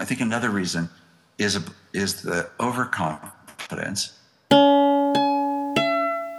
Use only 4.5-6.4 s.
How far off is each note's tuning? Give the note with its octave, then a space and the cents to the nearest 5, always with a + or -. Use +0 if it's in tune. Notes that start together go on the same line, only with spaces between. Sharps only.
C#4 +35
G#5 +35
E5 +35